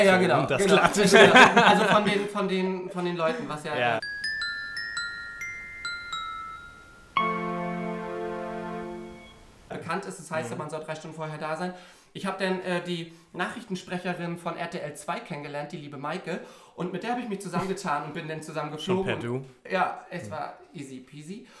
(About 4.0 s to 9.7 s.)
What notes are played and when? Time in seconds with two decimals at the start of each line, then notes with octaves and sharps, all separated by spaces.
4.02 G#6
4.24 A6
4.42 F6
4.77 A#6
4.97 F6
5.41 C7
5.85 F6
6.13 E6
7.17 F3 A3 F4 C#6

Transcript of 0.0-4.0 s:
ja, das genau. Genau. Also von den, von, den, von den Leuten, was ja, Ja.